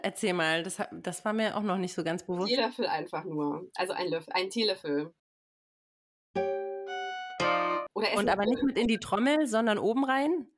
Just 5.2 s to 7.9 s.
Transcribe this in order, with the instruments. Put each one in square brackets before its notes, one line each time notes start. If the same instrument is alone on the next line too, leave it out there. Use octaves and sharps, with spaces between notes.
[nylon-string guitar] G4 C#5 G5
[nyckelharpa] F#5
[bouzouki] F3 [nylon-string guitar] D#4 [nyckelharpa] D5 D#5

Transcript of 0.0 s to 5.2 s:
Erzähl mal, das, das war mir auch noch nicht so ganz bewusst. Teelöffel einfach nur. Also ein Löffel, ein Teelöffel.